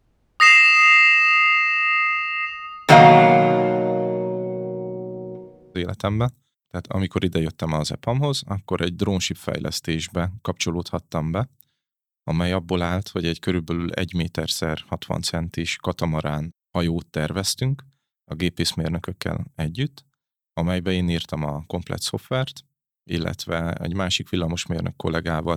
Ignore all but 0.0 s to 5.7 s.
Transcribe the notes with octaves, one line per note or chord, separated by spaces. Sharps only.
D#6 A#6 C7 E7 F7
B2 D#3 F#3 A#3 D#5 F5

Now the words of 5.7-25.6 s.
életemben. Tehát amikor idejöttem az EPAM-hoz, akkor egy drónsip fejlesztésbe kapcsolódhattam be, amely abból állt, hogy egy körülbelül 1 méterszer 60 centis katamarán hajót terveztünk a gépészmérnökökkel együtt, amelybe én írtam a komplet szoftvert, illetve egy másik villamosmérnök kollégával